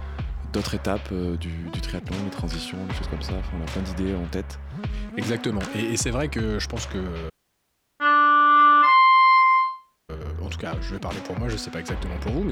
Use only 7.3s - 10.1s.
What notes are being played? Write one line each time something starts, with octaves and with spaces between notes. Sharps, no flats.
D4
C6